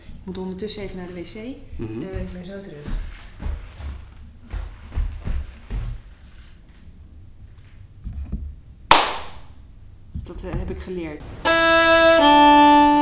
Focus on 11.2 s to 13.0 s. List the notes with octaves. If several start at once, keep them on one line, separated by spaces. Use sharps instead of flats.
E4
D4